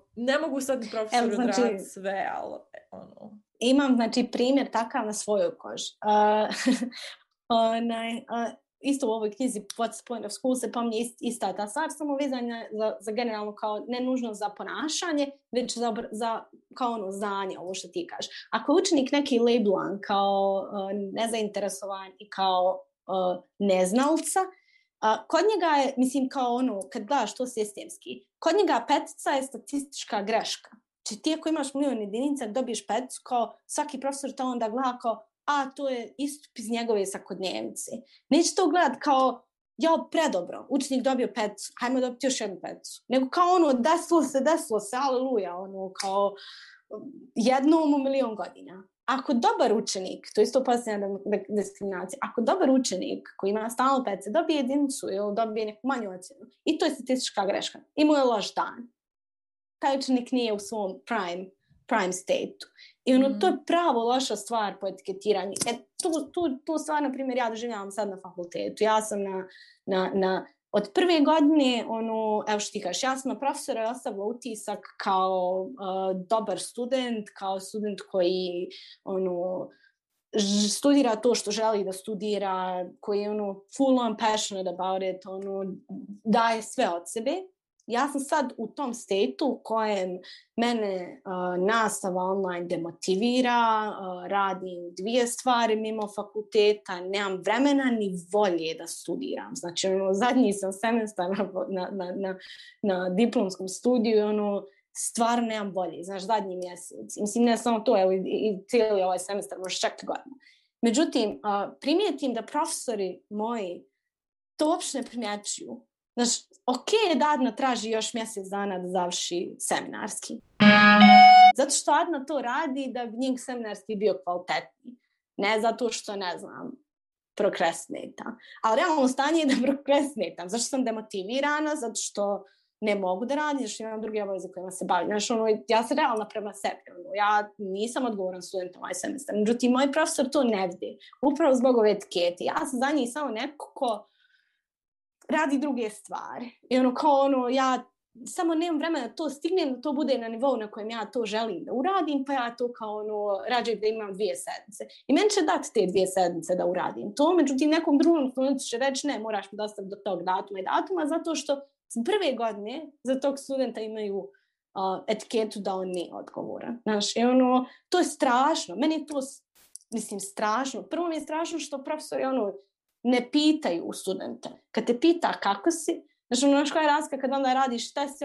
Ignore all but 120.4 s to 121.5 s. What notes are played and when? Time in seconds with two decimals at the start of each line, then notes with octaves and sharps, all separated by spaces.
120.62 G#3
121.02 F#5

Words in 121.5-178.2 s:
Zato što Adna to radi da bi njeg seminarski bio kvalitetniji. Ne zato što, ne znam, prokrastinata. Ali realno stanje je da prokrastinatam. Zašto sam demotivirana? Zato što ne mogu da radim, što imam druge obaveze kojima se bavim. Znaš, ono, ja sam realna prema sebi. Ono, ja nisam odgovoran student ovaj semestar. Međutim, moj profesor to ne vidi. Upravo zbog ove etikete. Ja sam za njih samo neko ko radi druge stvari. I ono kao ono, ja samo nemam vremena da to stignem, da to bude na nivou na kojem ja to želim da uradim, pa ja to kao ono, rađe da imam dvije sedmice. I meni će dati te dvije sedmice da uradim to, međutim nekom drugom studentu će reći ne, moraš mi dostaviti do tog datuma i datuma, zato što prve godine za tog studenta imaju uh, etiketu da on nije odgovoran. Znaš, i ono, to je strašno. Meni je to, mislim, strašno. Prvo mi je strašno što profesori, ono, ne pitaju studente. Kad te pita kako si, znači ono koja je razlika kad onda radiš test i